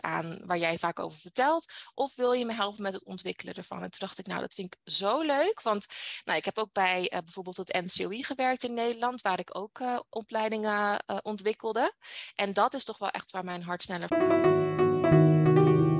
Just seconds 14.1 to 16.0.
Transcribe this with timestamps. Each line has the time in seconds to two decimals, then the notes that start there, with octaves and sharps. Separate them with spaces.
14.11 D#4 E4
14.20 F#4
14.30 E4
14.44 D#3 F#4
14.78 B3 F#4
15.04 E4
15.11 D#3 F#4
15.45 C3 F#4
15.56 G4
15.67 F#4
15.79 E4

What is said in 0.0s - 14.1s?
aan waar jij vaak over vertelt? Of wil je me helpen met het ontwikkelen ervan? En toen dacht ik, nou, dat vind ik zo leuk. Want nou, ik heb ook bij uh, bijvoorbeeld het NCOI gewerkt in Nederland, waar ik ook uh, opleidingen uh, ontwikkelde. En dat is toch wel echt waar mijn hart sneller